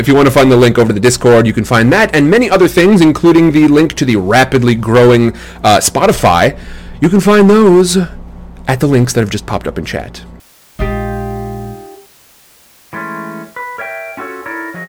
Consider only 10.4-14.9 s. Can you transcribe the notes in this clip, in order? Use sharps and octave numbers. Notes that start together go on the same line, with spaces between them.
A#1 G#3 D#4 F4 G4
E3 G#3 A3 C#4
B4
A#4 C#5 E5 G5
C#4 F4 F#4 A4 C#5
D#4 E4 A4 A#4 C#5 D5
F3 F#3 G#4 D#5